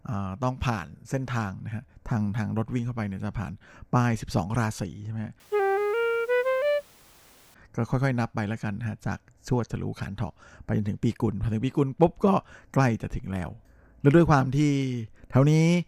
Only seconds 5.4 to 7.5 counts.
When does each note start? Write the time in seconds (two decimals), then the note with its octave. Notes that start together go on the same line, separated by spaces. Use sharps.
5.52 G#4
5.59 G4
5.77 G#4
5.93 A#4
6.27 B4
6.44 C5
6.62 D5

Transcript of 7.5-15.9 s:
ก็ค่อยๆ นับไปแล้วกันฮะจากชวดฉลูขานเถาะไปจนถึงปีกุลพอถึงปีกุลปุ๊บก็ใกล้จะถึงแล้วแล้วด้วยความที่แถวนี้